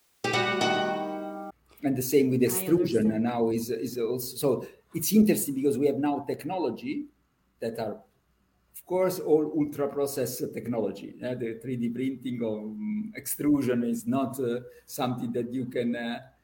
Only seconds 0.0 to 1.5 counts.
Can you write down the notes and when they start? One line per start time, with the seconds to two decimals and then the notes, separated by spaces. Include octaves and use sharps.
0.24 G4
0.33 G3 F#4
0.61 D#3 F#4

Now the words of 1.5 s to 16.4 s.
And the same with extrusion and now is is also so it's interesting because we have now technology that are of course all ultra processed technology. Uh, the 3D printing of um, extrusion is not uh, something that you can uh,